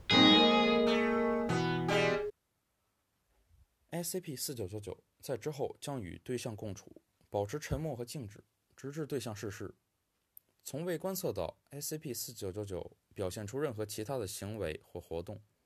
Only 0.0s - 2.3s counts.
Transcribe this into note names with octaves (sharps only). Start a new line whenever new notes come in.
F2 A#2 G3 B3 C4 D#4 G#4 A#4
G#3 A#3 A4 A#4 D#5
A3
B2 E3 B3
G3 G#3 G4 G#4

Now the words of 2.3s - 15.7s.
SCP-4999 在之后将与对象共处，保持沉默和静止，直至对象逝世。从未观测到 SCP-4999 表现出任何其他的行为或活动，